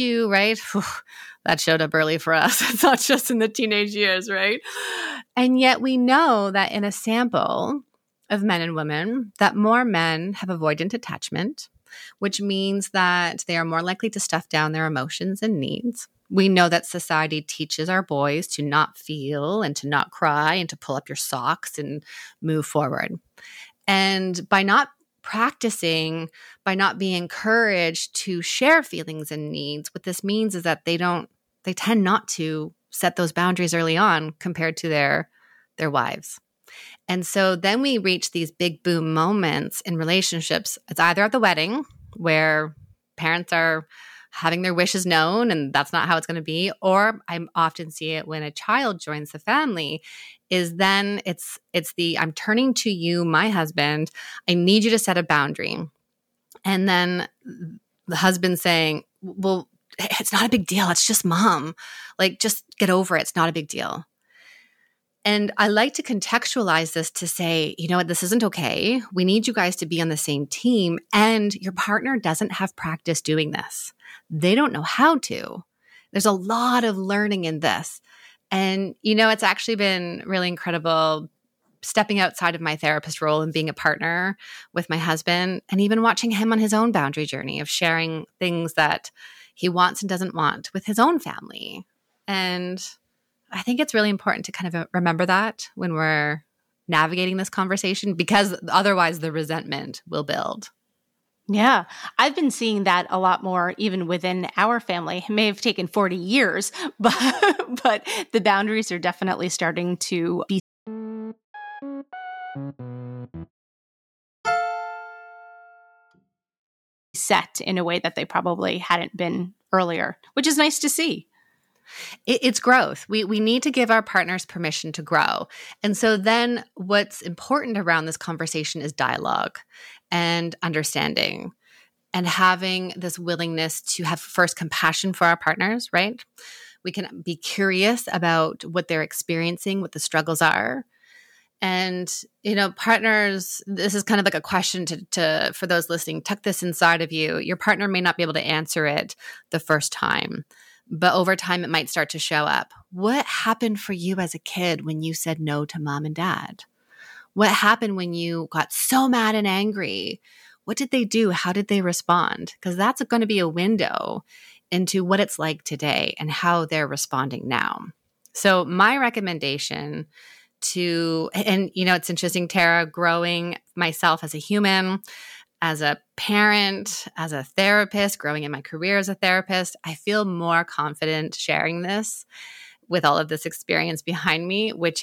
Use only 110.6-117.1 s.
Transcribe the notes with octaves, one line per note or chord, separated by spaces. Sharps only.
A3
G#5
C#4
F#5
C#3
B2
E2
A4 F5 A5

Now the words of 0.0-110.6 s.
you, right? that showed up early for us. It's not just in the teenage years, right? And yet we know that in a sample of men and women, that more men have avoidant attachment, which means that they are more likely to stuff down their emotions and needs. We know that society teaches our boys to not feel and to not cry and to pull up your socks and move forward. And by not practicing, by not being encouraged to share feelings and needs, what this means is that they don't, they tend not to set those boundaries early on compared to their their wives. And so then we reach these big boom moments in relationships. It's either at the wedding where parents are having their wishes known and that's not how it's going to be. Or i often see it when a child joins the family is then it's it's the i'm turning to you my husband. I need you to set a boundary. And then the husband saying well it's not a big deal. It's just mom. Like just get over it. It's not a big deal and I like to contextualize this to say, you know what, this isn't okay. We need you guys to be on the same team. And your partner doesn't have practice doing this they don't know how to. There's a lot of learning in this. And, you know, it's actually been really incredible stepping outside of my therapist role and being a partner with my husband and even watching him on his own boundary journey of sharing things that he wants and doesn't want with his own family. And I think it's really important to kind of uh, remember that when we're navigating this conversation because otherwise the resentment will build. Yeah, I've been seeing that a lot more even within our family. It may have taken 40 years, but but the boundaries are definitely starting to be